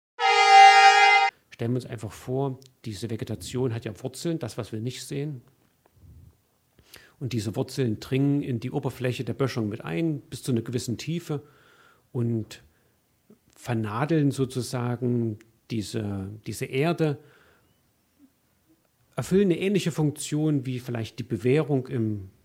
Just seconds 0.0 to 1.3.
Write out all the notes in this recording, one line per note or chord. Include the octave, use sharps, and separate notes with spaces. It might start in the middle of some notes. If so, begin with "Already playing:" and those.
G#4 A#4 G5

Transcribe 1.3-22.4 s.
Stellen wir uns einfach vor, diese Vegetation hat ja Wurzeln, das, was wir nicht sehen. Und diese Wurzeln dringen in die Oberfläche der Böschung mit ein, bis zu einer gewissen Tiefe und vernadeln sozusagen diese, diese Erde, erfüllen eine ähnliche Funktion wie vielleicht die Bewährung im,